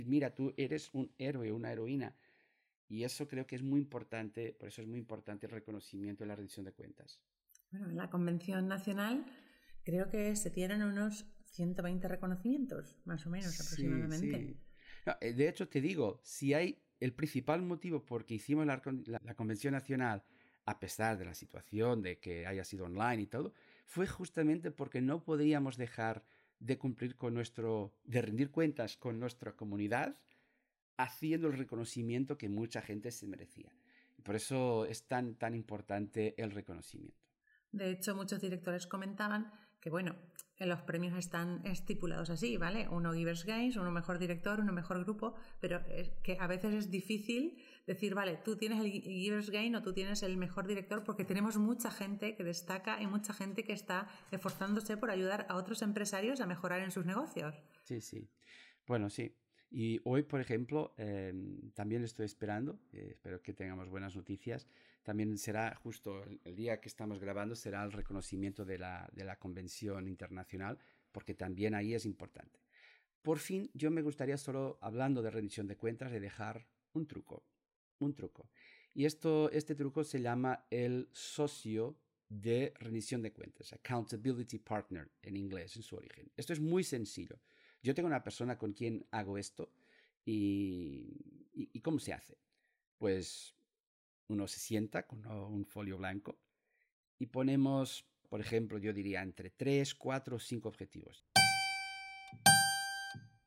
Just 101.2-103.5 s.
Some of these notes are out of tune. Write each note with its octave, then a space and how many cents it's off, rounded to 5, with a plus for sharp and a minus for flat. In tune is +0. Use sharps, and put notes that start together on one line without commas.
G5 -20
G5 +5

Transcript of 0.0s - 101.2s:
mira, tú eres un héroe, una heroína. Y eso creo que es muy importante, por eso es muy importante el reconocimiento de la rendición de cuentas. Bueno, en la Convención Nacional creo que se tienen unos 120 reconocimientos, más o menos aproximadamente. Eh, de hecho, te digo, si hay el principal motivo por que hicimos la Convención Nacional a pesar de la situación de que haya sido online y todo, fue justamente porque no podíamos dejar de cumplir con nuestro, de rendir cuentas con nuestra comunidad, haciendo el reconocimiento que mucha gente se merecía. Y por eso es tan, tan importante el reconocimiento. De hecho, muchos directores comentaban que, bueno, los premios están estipulados así, ¿vale? Uno Givers Games, uno mejor director, uno mejor grupo, pero que a veces es difícil decir, vale, tú tienes el Givers Game o tú tienes el mejor director porque tenemos mucha gente que destaca y mucha gente que está esforzándose por ayudar a otros empresarios a mejorar en sus negocios. Sí, sí. Bueno, sí. Y hoy, por ejemplo, em, también estoy esperando, eh, espero que tengamos buenas noticias, también será justo el, día que estamos grabando, será el reconocimiento de la, de la convención internacional, porque también ahí es importante. Por fin, yo me gustaría solo, hablando de rendición de cuentas, de dejar un truco, un truco. Y esto, este truco se llama el socio de rendición de cuentas, accountability partner en inglés, en su origen. Esto es muy sencillo. Yo tengo una persona con quien hago esto y, ¿cómo se hace? Pues uno se sienta con un folio blanco y ponemos por ejemplo, yo diría entre 3, 4 o 5 objetivos.